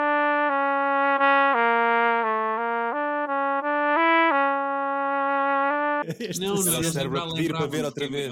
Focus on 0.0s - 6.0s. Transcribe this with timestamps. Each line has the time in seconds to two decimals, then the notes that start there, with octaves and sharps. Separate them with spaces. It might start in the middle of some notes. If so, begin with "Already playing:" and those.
Already playing: D4
0.50 C#4
1.19 C#4
1.54 A#3
2.23 A3
2.58 A#3
2.92 D4
3.27 C#4
3.62 D4
3.97 E4
4.31 C#4
5.70 D4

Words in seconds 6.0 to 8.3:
esta Não, não, não, cérebro lembrava, a pedir para lembrava, ver outra porque é vez.